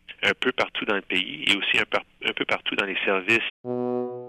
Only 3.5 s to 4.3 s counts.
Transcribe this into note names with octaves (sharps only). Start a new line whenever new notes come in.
B2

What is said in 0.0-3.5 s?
un peu partout dans le pays et aussi un, un peu partout dans les services